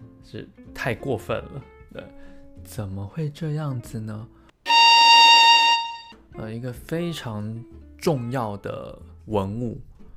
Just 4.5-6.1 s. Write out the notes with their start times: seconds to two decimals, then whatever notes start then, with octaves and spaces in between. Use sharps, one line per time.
4.69 A#5